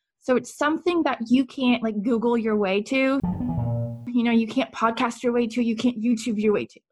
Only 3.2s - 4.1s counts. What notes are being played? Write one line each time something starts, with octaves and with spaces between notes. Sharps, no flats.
F3
G2
B3
E3
A#2